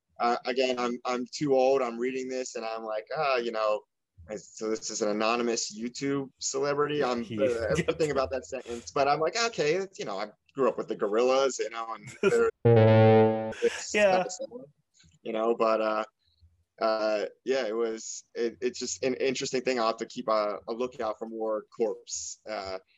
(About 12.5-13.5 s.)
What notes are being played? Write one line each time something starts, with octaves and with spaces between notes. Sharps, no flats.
A#2
A2
A2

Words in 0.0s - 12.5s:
uh, again, I'm I'm too old. I'm reading this, and I'm like, ah, you know. So this is an anonymous YouTube celebrity. I'm uh, everything about that sentence, but I'm like, okay, it's, you know, I grew up with the Gorillaz, you know, and